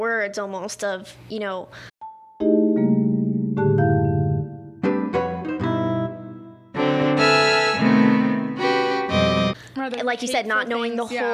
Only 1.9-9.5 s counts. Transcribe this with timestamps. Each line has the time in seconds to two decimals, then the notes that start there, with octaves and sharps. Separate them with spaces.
2.01 A5
2.40 A3 D#4 E4 G4 G#4 D#5
2.76 C#3 G3 A3 A#3
3.57 A2 D3 G4 G#4 A5 F#6
3.78 F#2 D3 E4 F5 G6
4.05 D3
4.83 G3 A3 C4 D4 G4 B4
5.13 F2 F#4 B4 C#5 B5
5.45 D#4 C5
5.60 G2 B2 D#4 E4
6.74 D3 F#3 C4 D4
7.19 A4 B4 E5 G#5 E6 F6
7.77 C3 D#3 A3 B3 C4
8.57 C#4 F#4 G4 B4
9.09 F2 B2 G3 C4 D#5 D6